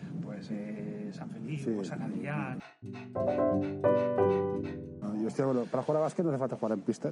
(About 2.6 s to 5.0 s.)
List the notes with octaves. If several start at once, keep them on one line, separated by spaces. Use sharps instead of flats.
B2 G3
E2 B2 G3 C5 E5
D5 F#5
C5 E5
G2 D3 G3
B2 G3 B4 D5
G2 D3 F#3 G4 B4
E2 D3 G3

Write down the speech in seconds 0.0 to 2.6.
pues eh, San Felipe Sí. o San Adrián.